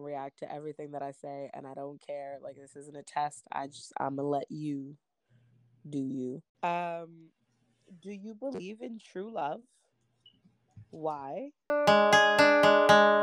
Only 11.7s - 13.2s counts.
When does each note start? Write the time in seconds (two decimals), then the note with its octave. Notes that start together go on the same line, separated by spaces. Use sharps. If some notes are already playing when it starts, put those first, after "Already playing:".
Already playing: D4
11.87 G#3
12.13 G#4
12.38 D4
12.63 G#3
12.89 G#3